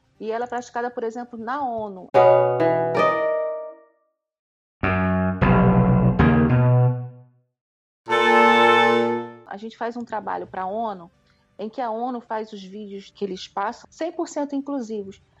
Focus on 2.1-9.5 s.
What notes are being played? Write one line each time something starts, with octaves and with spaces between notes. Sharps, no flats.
B2 B3 C#4
E3
A#4 D5 D#5
F#2
F1 B1
D#2 C#3 A#3
B2
A#2 A4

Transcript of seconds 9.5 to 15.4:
A gente faz um trabalho para a ONU em que a ONU faz os vídeos que eles passam 100% inclusivos.